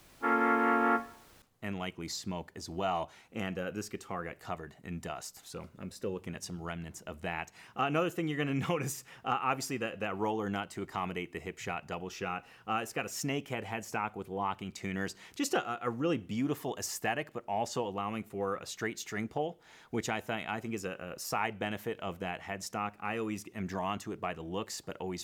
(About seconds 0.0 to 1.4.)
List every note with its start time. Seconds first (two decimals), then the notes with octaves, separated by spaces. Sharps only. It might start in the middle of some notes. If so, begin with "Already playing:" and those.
0.22 A#3 C#4 F4 A4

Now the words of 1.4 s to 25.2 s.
and likely smoke as well. And uh, this guitar got covered in dust. So I'm still looking at some remnants of that. Uh, another thing you're going to notice, uh, obviously, that, that roller nut to accommodate the Hipshot, double shot. Uh, it's got a snakehead headstock with locking tuners. Just a, a, really beautiful aesthetic, but also allowing for a straight string pull, which I think I think is a, a side benefit of that headstock. I always am drawn to it by the looks, but always